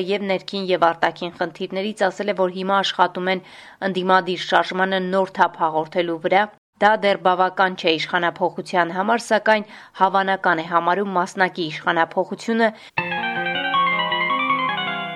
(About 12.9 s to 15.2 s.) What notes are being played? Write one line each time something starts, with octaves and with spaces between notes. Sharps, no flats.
F3 A5
G#5
A#3
G5
F3 G5
G5
C#4 F#5
G5
F3 C#6
C6
G#3
B5
F3 B5
C6
C4 C#6
D6
E3 C#6
C6
G3 G#5
F#5
E3 F5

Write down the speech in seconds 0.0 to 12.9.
եւ ներքին եւ արտաքին խնդիրներից, ասել է, որ հիմա աշխատում են ընդդիմադիր շարժմանը նոր թափ հաղորդելու վրա, Դա դեռ բավական չէ իշխանափոխության համար, սակայն հավանական է համարում մասնակի իշխանափոխությունը